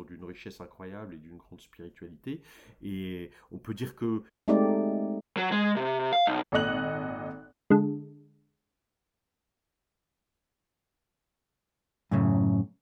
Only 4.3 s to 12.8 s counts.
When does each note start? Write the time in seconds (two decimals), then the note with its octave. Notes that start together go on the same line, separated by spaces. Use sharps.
4.48 G#3 A3 C4 D#4 G4 D5
5.37 F#3
5.52 G#3
5.76 C3
6.13 F5
6.27 B1
6.52 G#1 A#2 A4 D#5 F#6 F#7
7.70 D3 G#3
12.11 F#2 A2 C#3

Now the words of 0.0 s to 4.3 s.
d'une richesse incroyable et d'une grande spiritualité, et on peut dire que